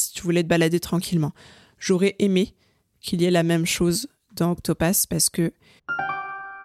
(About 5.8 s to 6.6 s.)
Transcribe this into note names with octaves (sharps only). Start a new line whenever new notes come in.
F6
G5
D6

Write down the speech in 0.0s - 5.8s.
si tu voulais te balader tranquillement. J'aurais aimé qu'il y ait la même chose dans Octopass parce que